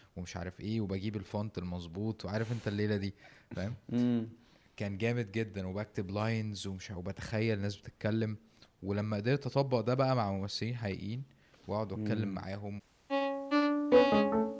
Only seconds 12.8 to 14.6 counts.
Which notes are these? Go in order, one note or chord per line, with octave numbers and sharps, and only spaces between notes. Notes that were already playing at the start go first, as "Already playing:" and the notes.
C#4
D4
B3 C#4 B4
G#3 G#4
A3 A4